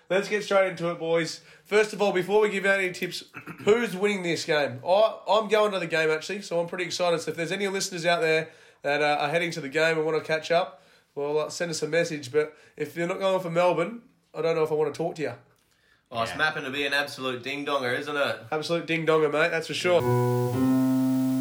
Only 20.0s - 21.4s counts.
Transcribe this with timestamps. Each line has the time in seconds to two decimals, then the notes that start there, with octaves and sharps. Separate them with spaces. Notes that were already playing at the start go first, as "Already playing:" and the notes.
Already playing: B2
20.53 C3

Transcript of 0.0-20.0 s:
Let's get straight into it, boys. First of all, before we give out any tips, who's winning this game? I, I'm going to the game actually, so I'm pretty excited. So if there's any listeners out there that uh, are heading to the game and want to catch up, well, uh, send us a message. But if you're not going for Melbourne, I don't know if I want to talk to you. Oh, it's Yeah. mapping to be an absolute ding donger, isn't it? Absolute ding donger, mate. That's for sure.